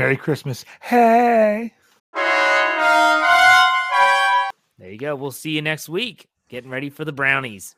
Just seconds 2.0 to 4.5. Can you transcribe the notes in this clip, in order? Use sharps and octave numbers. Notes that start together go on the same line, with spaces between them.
D#4 E4 F#4 G#4 C#5 C6
D#4 F5
F5 F#5 C6
C#5 G5 B5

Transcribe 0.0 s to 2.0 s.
Merry Christmas. Hey.